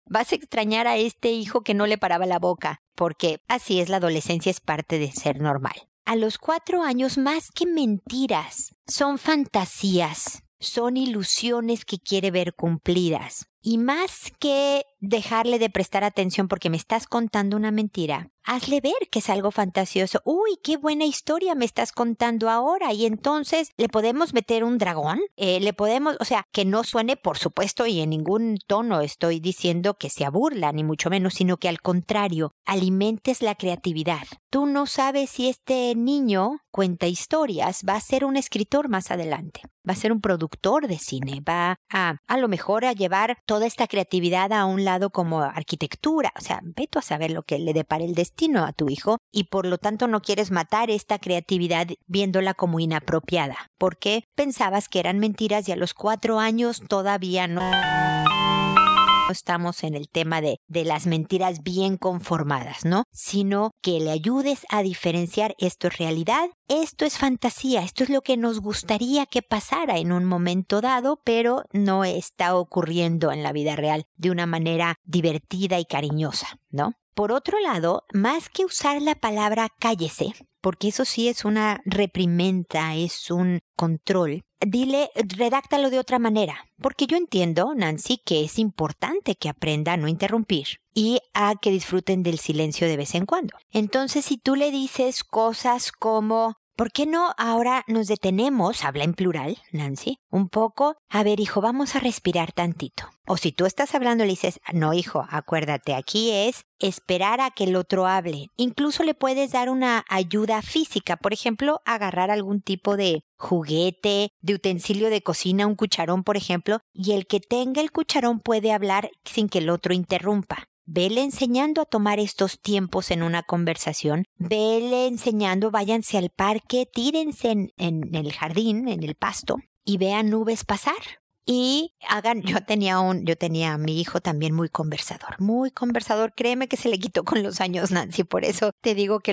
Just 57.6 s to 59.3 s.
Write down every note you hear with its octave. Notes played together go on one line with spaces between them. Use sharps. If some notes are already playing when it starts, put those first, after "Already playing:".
Already playing: F#3 B4
G5
D#3 F#5 A5
D#6
G3 A5 C6
D#4 E6
D#6
C6 E6
C6 E6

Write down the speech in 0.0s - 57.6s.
Vas a extrañar a este hijo que no le paraba la boca, porque así es la adolescencia, es parte de ser normal. A los cuatro años, más que mentiras, son fantasías, son ilusiones que quiere ver cumplidas. Y más que dejarle de prestar atención porque me estás contando una mentira, hazle ver que es algo fantasioso. Uy, qué buena historia me estás contando ahora. Y entonces le podemos meter un dragón. Eh, le podemos, o sea, que no suene, por supuesto, y en ningún tono estoy diciendo que sea burla, ni mucho menos, sino que al contrario, alimentes la creatividad. Tú no sabes si este niño cuenta historias, va a ser un escritor más adelante, va a ser un productor de cine, va a a lo mejor a llevar toda esta creatividad a un lado como arquitectura, o sea, veto a saber lo que le depara el destino a tu hijo y por lo tanto no quieres matar esta creatividad viéndola como inapropiada, porque pensabas que eran mentiras y a los cuatro años todavía no